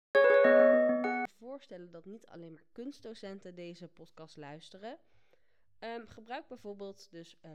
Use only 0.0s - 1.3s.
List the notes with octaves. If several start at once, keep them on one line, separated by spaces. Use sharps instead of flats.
G#4 C#5
B4
G#4 C#5
B3 D#5
B3
B3
B3
G#4 F#5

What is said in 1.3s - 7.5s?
voorstellen dat niet alleen maar kunstdocenten deze podcast luisteren. Um, gebruik bijvoorbeeld dus